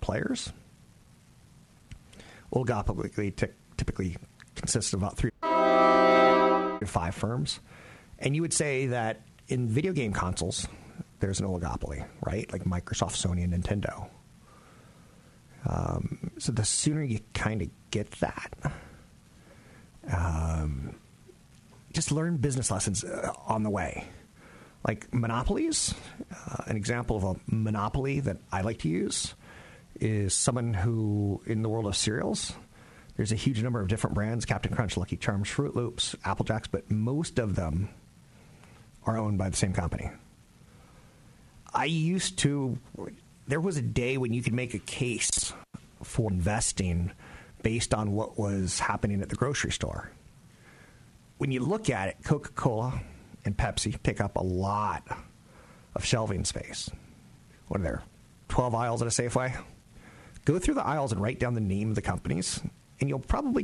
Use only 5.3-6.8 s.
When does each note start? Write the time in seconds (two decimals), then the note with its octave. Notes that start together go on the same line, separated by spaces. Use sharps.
5.44 F#3 C4 D#4 E4 G4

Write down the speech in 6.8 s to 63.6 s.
to five firms. And you would say that in video game consoles, there's an oligopoly, right? Like Microsoft, Sony, and Nintendo. Um, so the sooner you kind of get that, um, just learn business lessons uh, on the way. Like monopolies, uh, an example of a monopoly that I like to use is someone who, in the world of cereals, there's a huge number of different brands Captain Crunch, Lucky Charms, Froot Loops, Apple Jacks, but most of them are owned by the same company. I used to, there was a day when you could make a case for investing based on what was happening at the grocery store. When you look at it, Coca Cola and Pepsi take up a lot of shelving space. What are there? 12 aisles at a Safeway? Go through the aisles and write down the name of the companies, and you'll probably